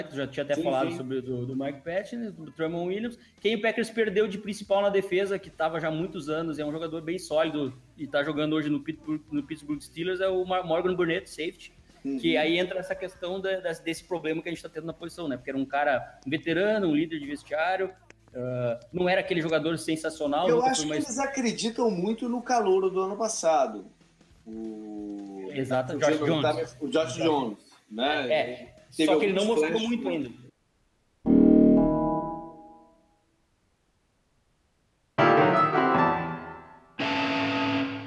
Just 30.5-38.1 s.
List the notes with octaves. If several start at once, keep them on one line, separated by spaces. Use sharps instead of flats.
D#1 D#3
E3
A#2 D#3 A3 E4 F4 G4
D#3 F#3
E5 D#6 E6
C4 E4 F#4 G4
E2 A5
C4 C#4 B4 E5 F5 A5